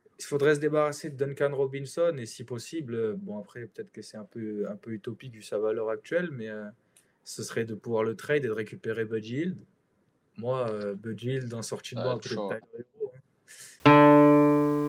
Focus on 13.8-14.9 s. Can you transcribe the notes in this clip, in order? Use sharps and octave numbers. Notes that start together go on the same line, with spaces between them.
D3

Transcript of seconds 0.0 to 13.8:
il faudrait se débarrasser de Duncan Robinson et si possible, bon après peut-être que c'est un peu, un peu utopique vu sa valeur actuelle, mais ce serait de pouvoir le trade et de récupérer Buddy Hield. Moi, euh, Buddy Hield en sortie de Hero, hein.